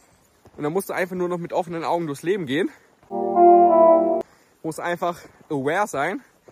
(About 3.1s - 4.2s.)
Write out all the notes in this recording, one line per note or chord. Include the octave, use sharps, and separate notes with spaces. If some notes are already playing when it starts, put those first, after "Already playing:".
Already playing: A#2 G3 A#3
F4
E4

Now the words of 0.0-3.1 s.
Und dann musst du einfach nur noch mit offenen Augen durchs Leben gehen,